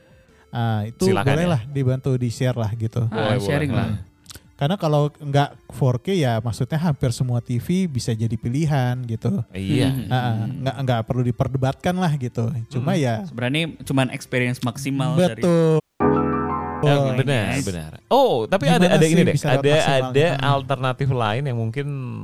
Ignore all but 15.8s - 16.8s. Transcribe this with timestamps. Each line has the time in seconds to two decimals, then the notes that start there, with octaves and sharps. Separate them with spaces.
16.00 E2 D3 G#3 B3 D6
16.16 E6
16.33 D6
16.49 C6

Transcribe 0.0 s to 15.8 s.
Ah, itu Silakan bolehlah dibantu di share lah gitu. Ah, Boleh, sharing boleh. lah. Karena kalau nggak 4K ya maksudnya hampir semua TV bisa jadi pilihan gitu. Iya. Hmm. Ah, ah, nggak nggak perlu diperdebatkan lah gitu. Cuma ya Sebenarnya cuman experience maksimal dari betul.